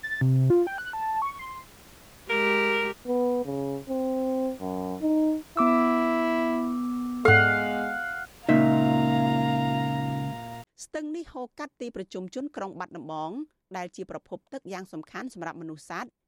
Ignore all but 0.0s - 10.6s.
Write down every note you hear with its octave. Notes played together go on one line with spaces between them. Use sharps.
A6
C3
F4
G5
F#6
A5
C#6
C6
G#3 G4 A#4
B3
C#3
C4
F#2
D#4
B3 E4 D6 E6
G#2 G#3 A4 F5 F#5
C#2 A#2 D#4 E5 F5 A#5